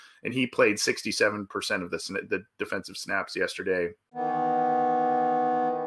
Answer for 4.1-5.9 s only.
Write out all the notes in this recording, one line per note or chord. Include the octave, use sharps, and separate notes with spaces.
D#3 E3 B3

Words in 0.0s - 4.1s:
and he played 67 percent of the the defensive snaps yesterday.